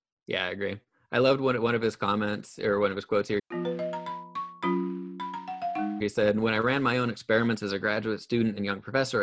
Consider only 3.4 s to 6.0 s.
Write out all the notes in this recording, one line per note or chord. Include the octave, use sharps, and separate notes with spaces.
F3 B3 F4
B4
D#5
A#5
B5
C#6
F#3 C#4 F4 B5
B5
A#5
F#5
F5
G#3 D#4 F#5